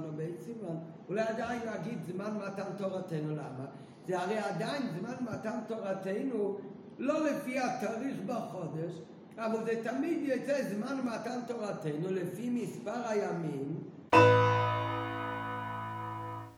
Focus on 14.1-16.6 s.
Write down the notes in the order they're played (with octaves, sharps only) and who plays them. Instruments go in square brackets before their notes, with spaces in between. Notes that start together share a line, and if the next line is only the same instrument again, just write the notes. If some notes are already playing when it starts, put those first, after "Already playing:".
[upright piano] A1 B4 E7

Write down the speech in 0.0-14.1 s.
או ב' סיוון, אולי עדיין להגיד זמן מתן תורתנו. למה? זה הרי עדיין זמן מתן תורתנו לא לפי התאריך בחודש, אבל זה תמיד יצא זמן מתן תורתנו לפי מספר הימים